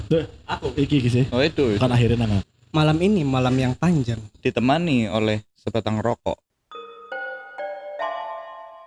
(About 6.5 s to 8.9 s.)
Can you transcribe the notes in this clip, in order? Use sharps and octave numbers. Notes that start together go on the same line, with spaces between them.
A#4 D#6
C5 G5
D5 G5
E5 F5 G#5 A5 C6 D6